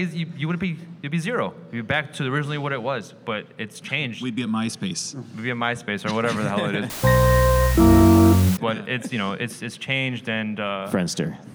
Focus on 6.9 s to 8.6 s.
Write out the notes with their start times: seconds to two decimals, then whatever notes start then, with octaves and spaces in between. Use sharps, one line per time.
7.04 B1 C5 A#6
7.77 F#2 A#3 E4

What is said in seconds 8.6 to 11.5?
But it's you know it's it's changed and uh, Friendster.